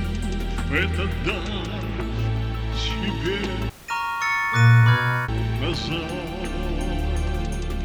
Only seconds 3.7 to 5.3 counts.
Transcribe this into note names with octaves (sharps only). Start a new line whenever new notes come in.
A#5 C#6 F6 A#6 D#7
C#6 E6 A6 C#7
A#2 D6 F#6 A#6 D#7
B2 B5 D6 F6 G#6